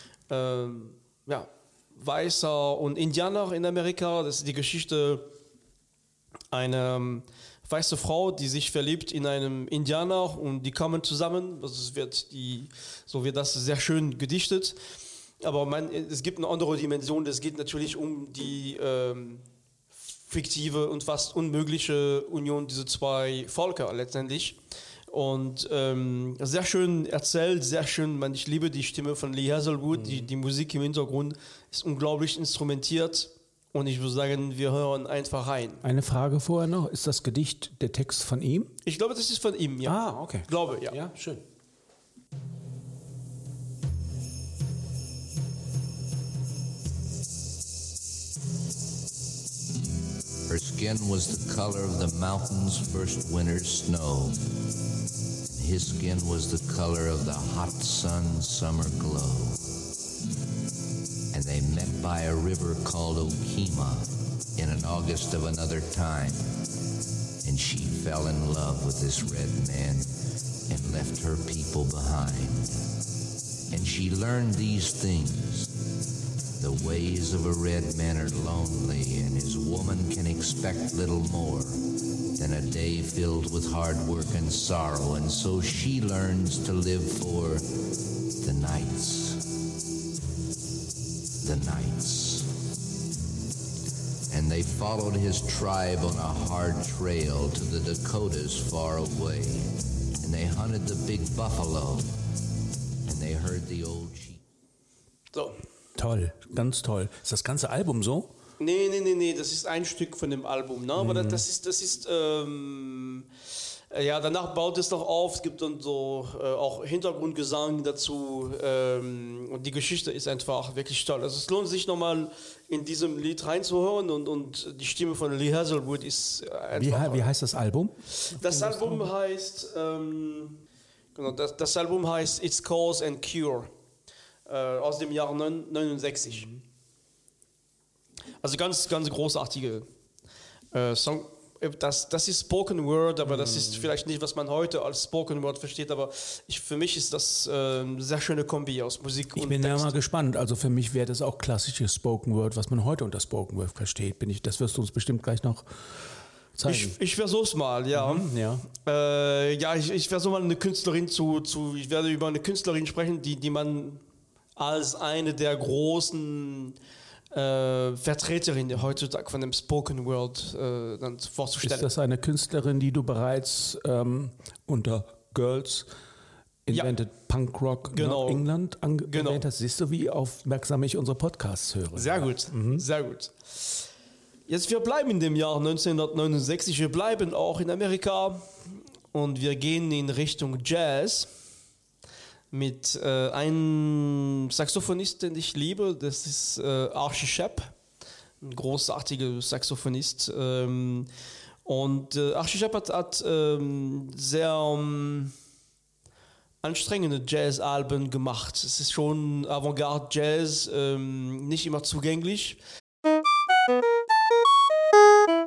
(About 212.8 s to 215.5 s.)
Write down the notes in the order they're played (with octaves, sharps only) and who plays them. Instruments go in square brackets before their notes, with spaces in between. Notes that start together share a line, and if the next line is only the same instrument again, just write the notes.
[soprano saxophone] D#4
D6
F#5
B3
A#4
A5
A#4
C#6
D#5
G#4
E4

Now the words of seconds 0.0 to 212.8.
ähm, ja, Weißer und Indianer in Amerika. Das ist die Geschichte einer ähm, weiße Frau, die sich verliebt in einem Indianer und die kommen zusammen. Es wird die, so wird das sehr schön gedichtet. Aber man, es gibt eine andere Dimension. Es geht natürlich um die ähm, fiktive und fast unmögliche Union dieser zwei Völker letztendlich. Und ähm, sehr schön erzählt, sehr schön. Man, ich liebe die Stimme von Lee Hazelwood. Die, die Musik im Hintergrund ist unglaublich instrumentiert. Und ich würde sagen, wir hören einfach rein. Eine Frage vorher noch. Ist das Gedicht der Text von ihm? Ich glaube, das ist von ihm, ja. Ah, okay. Ich glaube, ja. Ja, schön. Her skin was the color of the mountain's first winter's snow, and his skin was the color of the hot sun's summer glow. And they met by a river called Okima in an August of another time, and she fell in love with this red man and left her people behind. And she learned these things. The ways of a red man are lonely, and his woman can expect little more than a day filled with hard work and sorrow, and so she learns to live for the nights. The nights. And they followed his tribe on a hard trail to the Dakotas far away, and they hunted the big buffalo, and they heard the old sheep. So. Toll, ganz toll. Ist das ganze Album so? Nee, nee, nee, nee, das ist ein Stück von dem Album. Ne? Aber das, das ist, das ist ähm, äh, ja, danach baut es noch auf. Es gibt dann so äh, auch Hintergrundgesang dazu. Ähm, und die Geschichte ist einfach wirklich toll. Also es lohnt sich nochmal in diesem Lied reinzuhören und, und die Stimme von Lee Hazelwood ist einfach. Wie, wie heißt das Album? Das Album heißt, ähm, genau, das, das Album heißt It's Cause and Cure äh, aus dem Jahr 69. Also ganz, ganz großartige äh, Song. Das, das ist Spoken Word, aber das ist vielleicht nicht, was man heute als Spoken Word versteht, aber ich, für mich ist das äh, eine sehr schöne Kombi aus Musik Ich und bin ja mal gespannt. Also für mich wäre das auch klassisches Spoken Word, was man heute unter Spoken Word versteht. Bin ich, das wirst du uns bestimmt gleich noch zeigen. Ich, ich versuch's mal, ja. ja. Äh, ja, ich, ich versuche mal eine Künstlerin zu, zu, ich werde über eine Künstlerin sprechen, die, die man als eine der großen äh, Vertreterinnen heutzutage von dem Spoken Word äh, dann Ist vorzustellen. das eine Künstlerin, die du bereits ähm, unter Girls Ja. Invented Punk Rock Genau. England ange Genau. erwähnt hast? Siehst du, wie aufmerksam ich unsere Podcasts höre? Sehr gut, sehr gut. Jetzt, wir bleiben in dem Jahr 1969, wir bleiben auch in Amerika und wir gehen in Richtung Jazz mit äh, einem Saxophonist, den ich liebe, das ist äh, Archie Shepp, ein großartiger Saxophonist. Ähm, und äh, Archie Shepp hat, hat ähm, sehr... Ähm, anstrengende Jazz-Alben gemacht. Es ist schon Avantgarde-Jazz, ähm, nicht immer zugänglich.